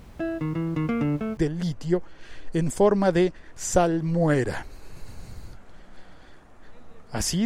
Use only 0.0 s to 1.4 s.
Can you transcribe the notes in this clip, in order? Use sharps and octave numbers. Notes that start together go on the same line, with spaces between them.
E4
D#3
E3
D#3
A#3
D3
A3